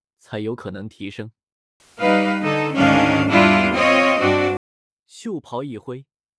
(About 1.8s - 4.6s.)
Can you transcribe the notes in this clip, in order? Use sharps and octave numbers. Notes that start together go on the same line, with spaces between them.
G3 D#4 B4 F5
D3 D#4 A4
D2 G#2 D#3 C#4 D4 F5
E2 G3 D4 E4 F4
C4 F4 C#5 D#5
G2 C4 D4 F#4